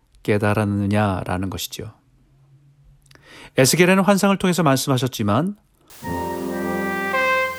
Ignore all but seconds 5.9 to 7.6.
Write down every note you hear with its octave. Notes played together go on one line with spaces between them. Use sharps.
F2 G3 A#5
G4
C5